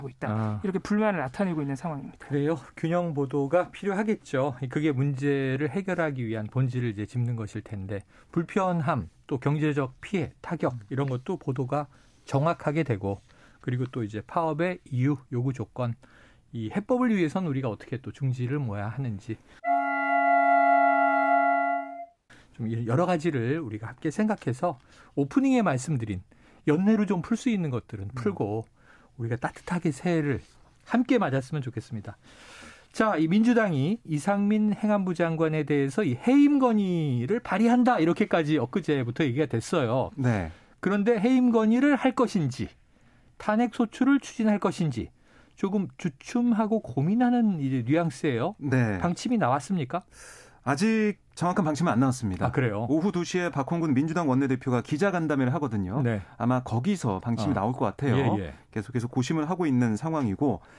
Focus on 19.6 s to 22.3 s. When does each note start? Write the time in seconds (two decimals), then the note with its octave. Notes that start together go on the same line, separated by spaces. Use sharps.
19.65 C#4 E5 F5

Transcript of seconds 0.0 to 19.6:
하고 있다 아. 이렇게 불만을 나타내고 있는 상황입니다. 그래요. 균형 보도가 필요하겠죠. 그게 문제를 해결하기 위한 본질을 이제 짚는 것일 텐데 불편함 또 경제적 피해 타격 이런 것도 보도가 정확하게 되고 그리고 또 이제 파업의 이유 요구 조건 이 해법을 위해선 우리가 어떻게 또 중지를 모아야 하는지